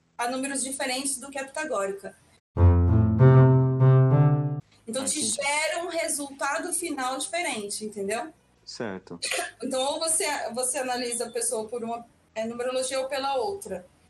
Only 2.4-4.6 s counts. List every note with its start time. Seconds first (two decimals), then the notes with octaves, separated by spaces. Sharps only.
2.57 F2
2.87 A2
3.19 C3
3.80 C3
4.11 D3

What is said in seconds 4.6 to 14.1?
Então, Ah, te entendi. gera um resultado final diferente, entendeu? Certo. Então, ou você, você analisa a pessoa por uma é, numerologia ou pela outra.